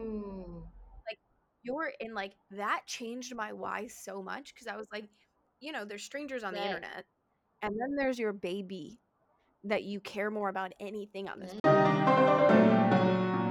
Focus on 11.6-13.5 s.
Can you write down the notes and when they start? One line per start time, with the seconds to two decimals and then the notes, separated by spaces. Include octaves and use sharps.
11.64 C3 D#3 G3 D#4 D#5
11.85 D4 D5
12.07 C4 C5
12.17 C4 C5
12.27 D4 D5
12.38 C4 C5
12.49 A#2 F#3 A3 A4
12.70 G3 G4
12.91 F#3 F#4
13.33 A#2